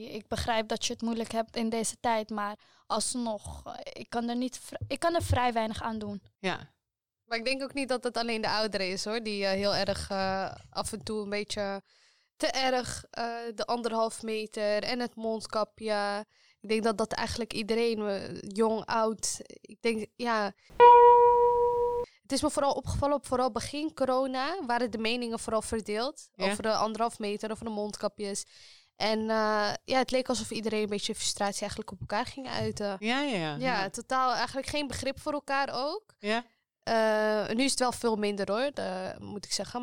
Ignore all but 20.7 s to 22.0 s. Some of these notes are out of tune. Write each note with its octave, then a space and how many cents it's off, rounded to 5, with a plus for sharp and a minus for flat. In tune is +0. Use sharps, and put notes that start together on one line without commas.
B4 -45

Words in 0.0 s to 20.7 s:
Ik begrijp dat je het moeilijk hebt in deze tijd, maar alsnog, eh, ik kan er, niet, vri- ik kan er vrij weinig aan doen. Ja, Maar ik denk ook niet dat het alleen de ouderen is hoor. Die eh, heel erg eh, af en toe een beetje te erg eh, de anderhalf meter en het mondkapje. Ik denk dat dat eigenlijk iedereen, jong, oud. Ik denk, ja,